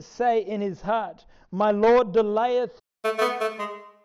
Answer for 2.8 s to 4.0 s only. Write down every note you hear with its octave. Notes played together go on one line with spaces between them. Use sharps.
A3
A3
B3
A3
G#3